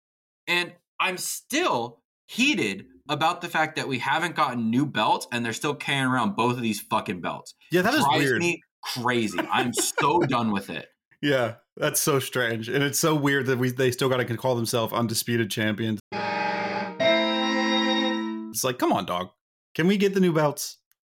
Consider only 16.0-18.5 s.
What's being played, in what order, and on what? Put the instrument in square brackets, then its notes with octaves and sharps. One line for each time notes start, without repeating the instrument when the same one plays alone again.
[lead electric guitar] G3 G#4 [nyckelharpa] D#4 A#4
[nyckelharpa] A3 E4 [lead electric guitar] C4 [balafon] E5 [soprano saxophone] A#5